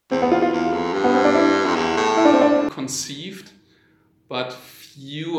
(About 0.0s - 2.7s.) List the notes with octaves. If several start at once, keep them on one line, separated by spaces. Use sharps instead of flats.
E2 C4
B3
F4
F4
E2
F2
G2
B3
C4
D4
E4
F2
E2
A2
E4
D4
C4
D4